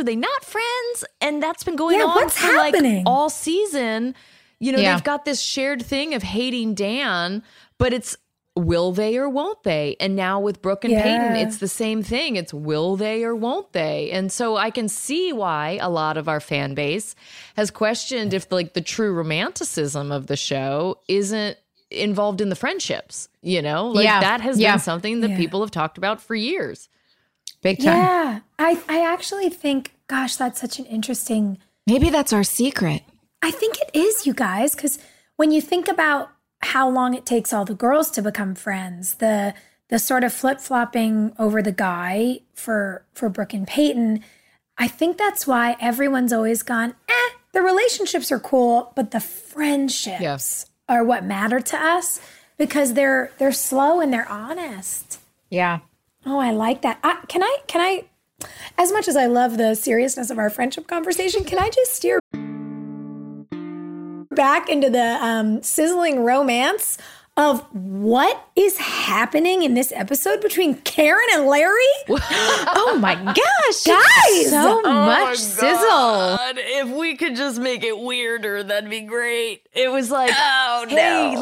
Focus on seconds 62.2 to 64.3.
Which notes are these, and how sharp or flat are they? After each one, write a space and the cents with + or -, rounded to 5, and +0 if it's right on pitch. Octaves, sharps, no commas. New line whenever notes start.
D3 +30 A3 -40 D4 -30
F3 +0 D4 +35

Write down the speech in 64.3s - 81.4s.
back into the um, sizzling romance of what is happening in this episode between Karen and Larry? Oh my gosh. Guys! So oh much sizzle. if we could just make it weirder, that'd be great. It was like, Oh, hey, no.